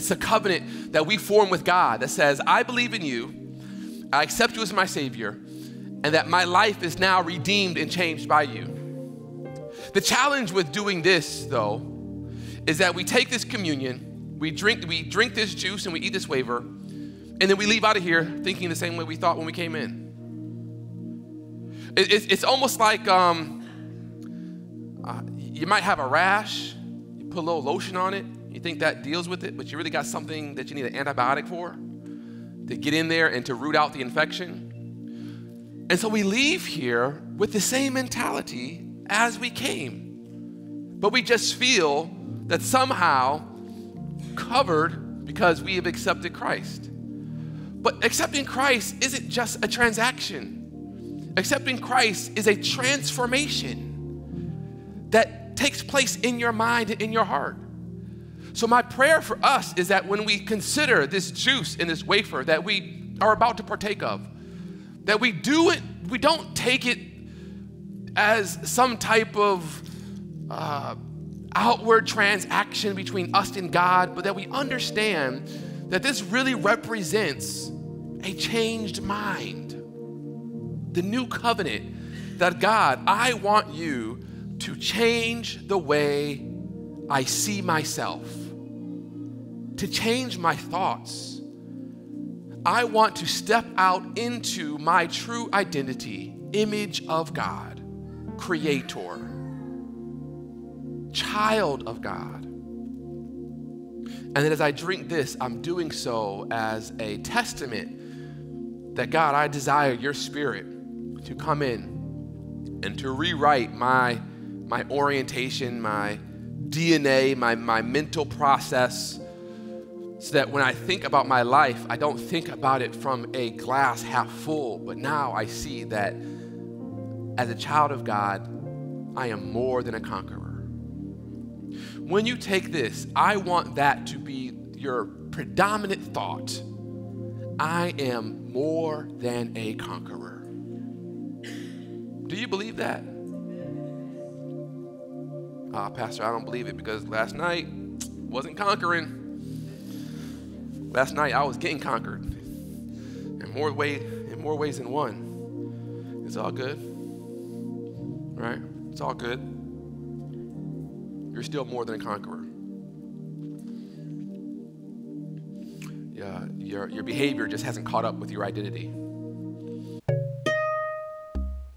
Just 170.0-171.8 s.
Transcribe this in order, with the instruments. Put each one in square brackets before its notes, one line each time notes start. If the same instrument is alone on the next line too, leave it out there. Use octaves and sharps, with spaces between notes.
[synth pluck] B2 D3 C#5
[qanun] D#5
[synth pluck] C2